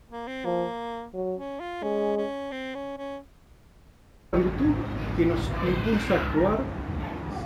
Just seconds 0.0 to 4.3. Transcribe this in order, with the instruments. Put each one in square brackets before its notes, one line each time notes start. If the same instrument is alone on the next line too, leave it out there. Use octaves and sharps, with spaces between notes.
[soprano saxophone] A#3
C4
[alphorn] F3 [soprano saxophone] A#3
[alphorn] F#3
[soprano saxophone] C#4
F4
[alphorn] G#3 [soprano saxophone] C#4
[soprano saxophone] C#4
C4
C#4
C#4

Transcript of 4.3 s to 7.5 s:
virtud que nos impulsa a actuar